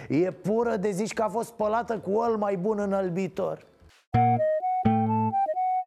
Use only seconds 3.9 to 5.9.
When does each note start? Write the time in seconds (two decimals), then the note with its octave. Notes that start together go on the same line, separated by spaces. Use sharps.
4.14 A#2 A#3 F#5
4.38 D#5
4.62 F#5
4.85 A2 A3 G5
5.08 A5
5.32 G5
5.47 D#5
5.55 F#5